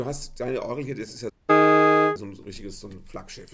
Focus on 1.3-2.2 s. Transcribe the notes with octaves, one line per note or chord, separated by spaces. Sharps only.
D#3 G#4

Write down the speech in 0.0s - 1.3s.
hast deine Orgel hier, das ist ja